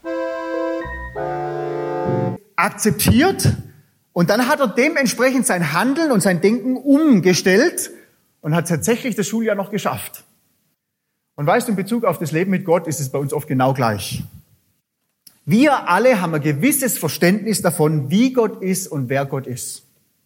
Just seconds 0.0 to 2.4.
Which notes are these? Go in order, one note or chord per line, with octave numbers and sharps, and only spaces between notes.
E4 C5
B4
B1 B5 A#6
D3 F3 G#4 E5 F#5
A#2 C#3 F#3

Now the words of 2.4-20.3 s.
akzeptiert und dann hat er dementsprechend sein Handeln und sein Denken umgestellt und hat tatsächlich das Schuljahr noch geschafft. Und weißt du, in Bezug auf das Leben mit Gott ist es bei uns oft genau gleich. Wir alle haben ein gewisses Verständnis davon, wie Gott ist und wer Gott ist.